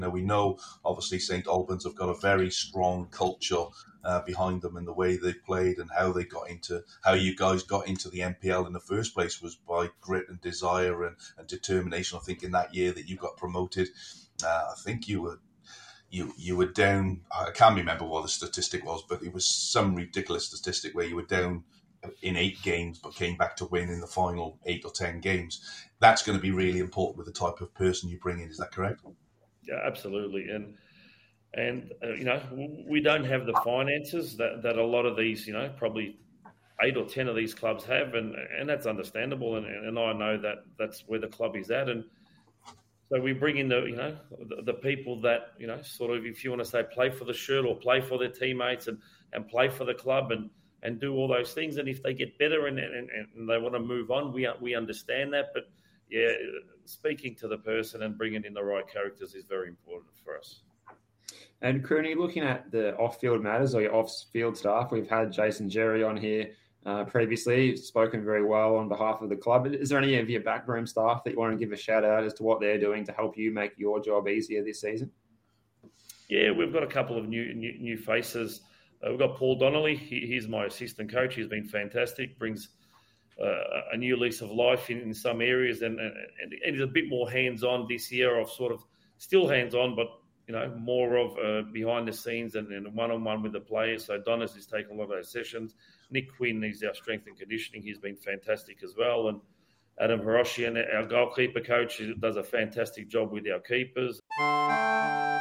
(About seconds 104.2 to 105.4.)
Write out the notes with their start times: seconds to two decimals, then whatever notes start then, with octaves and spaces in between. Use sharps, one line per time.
104.31 A5
104.38 D3 C6
104.69 A3 G5
105.01 D3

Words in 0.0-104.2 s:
Now we know obviously St Albans have got a very strong culture uh, behind them and the way they played and how they got into how you guys got into the NPL in the first place was by grit and desire and, and determination. I think in that year that you got promoted, uh, I think you were you you were down. I can't remember what the statistic was, but it was some ridiculous statistic where you were down in eight games but came back to win in the final eight or ten games. That's going to be really important with the type of person you bring in. Is that correct? Yeah, absolutely. And and uh, you know we don't have the finances that that a lot of these you know probably eight or ten of these clubs have, and and that's understandable. And and I know that that's where the club is at, and so we bring in the you know the, the, people that you know sort of if you want to say play for the shirt or play for their teammates and and play for the club and and do all those things. And if they get better and and, and they want to move on, we we understand that. But yeah, speaking to the person and bringing in the right characters is very important for us. And Crooney, looking at the off-field matters or your off-field staff, we've had Jason Jerry on here uh, previously, spoken very well on behalf of the club. Is there any of your backroom staff that you want to give a shout out as to what they're doing to help you make your job easier this season? Yeah, we've got a couple of new new, new faces. Uh, we've got Paul Donnelly. He, he's my assistant coach. He's been fantastic. Brings uh, a new lease of life in, in some areas, and, and, and he's a bit more hands on this year. Of sort of still hands on, but you know, more of uh, behind the scenes and one on one with the players. So Donis is taking a lot of those sessions. Nick Quinn is our strength and conditioning. He's been fantastic as well. And Adam Hiroshian, our goalkeeper coach, does a fantastic job with our keepers.